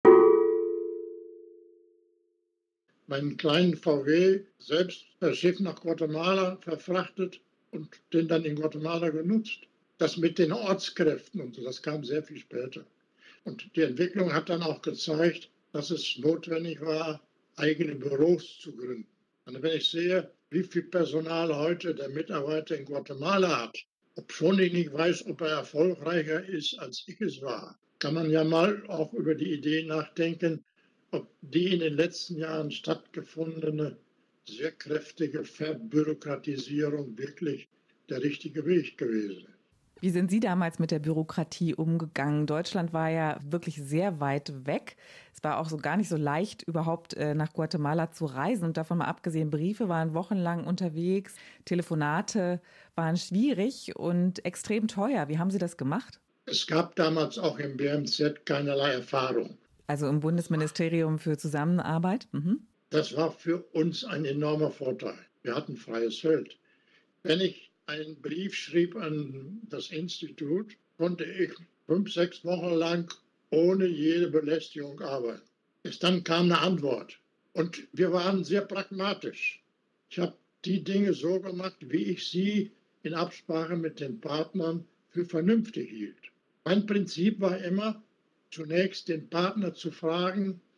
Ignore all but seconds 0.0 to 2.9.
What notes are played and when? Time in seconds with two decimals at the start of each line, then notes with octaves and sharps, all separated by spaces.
0.05 F4 F#4 G#4 A4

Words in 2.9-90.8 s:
meinen kleinen VW selbst per Schiff nach Guatemala verfrachtet und den dann in Guatemala genutzt. Das mit den Ortskräften und so, das kam sehr viel später. Und die Entwicklung hat dann auch gezeigt, dass es notwendig war, eigene Büros zu gründen. Und wenn ich sehe, wie viel Personal heute der Mitarbeiter in Guatemala hat, obschon ich nicht weiß, ob er erfolgreicher ist, als ich es war, kann man ja mal auch über die Idee nachdenken, ob die in den letzten Jahren stattgefundene sehr kräftige Verbürokratisierung wirklich der richtige Weg gewesen. Wie sind Sie damals mit der Bürokratie umgegangen? Deutschland war ja wirklich sehr weit weg. Es war auch so gar nicht so leicht, überhaupt äh, nach Guatemala zu reisen. Und davon mal abgesehen, Briefe waren wochenlang unterwegs, Telefonate waren schwierig und extrem teuer. Wie haben Sie das gemacht? Es gab damals auch im BMZ keinerlei Erfahrung. Also im Bundesministerium für Zusammenarbeit? Mhm. Das war für uns ein enormer Vorteil. Wir hatten freies Feld. Wenn ich einen Brief schrieb an das Institut, konnte ich fünf, sechs Wochen lang ohne jede Belästigung arbeiten. Erst dann kam eine Antwort. Und wir waren sehr pragmatisch. Ich habe die Dinge so gemacht, wie ich sie in Absprache mit den Partnern für vernünftig hielt. Mein Prinzip war immer, zunächst den Partner zu fragen,